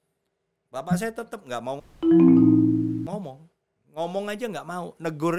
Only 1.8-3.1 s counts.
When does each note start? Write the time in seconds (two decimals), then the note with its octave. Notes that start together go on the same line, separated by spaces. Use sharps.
2.03 E4
2.11 F3
2.20 C4
2.28 A#2
2.37 D#4